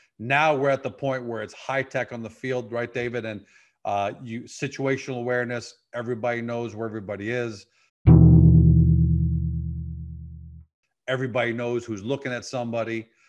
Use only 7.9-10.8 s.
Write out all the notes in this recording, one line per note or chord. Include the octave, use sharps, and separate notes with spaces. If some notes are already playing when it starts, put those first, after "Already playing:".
D#2 B2 D#3 E3